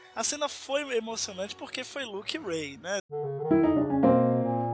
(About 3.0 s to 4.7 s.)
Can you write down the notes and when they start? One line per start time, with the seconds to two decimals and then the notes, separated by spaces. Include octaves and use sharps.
3.12 D3
3.24 C#3
3.39 D3
3.44 D#3
3.51 E4
3.63 D3 D#4
3.75 C3 D4
3.83 C#3
3.90 C#4
4.03 B2 A#3 C4
4.43 A#2